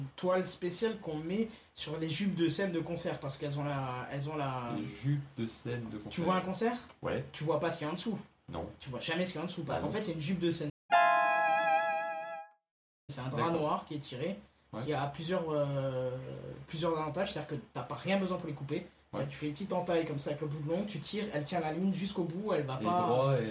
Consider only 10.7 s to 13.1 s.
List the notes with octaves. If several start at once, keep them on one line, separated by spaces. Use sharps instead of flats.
E5 F5 G#5 A5 C6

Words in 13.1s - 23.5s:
C'est un drap noir qui est tiré, Ouais. qui a plusieurs, euh, plusieurs avantages. C'est-à-dire que t'as pas rien besoin pour les couper. Tu fais une petite entaille comme ça avec le bout de long, tu tires, elle tient la ligne jusqu'au bout, elle va Et pas droit et.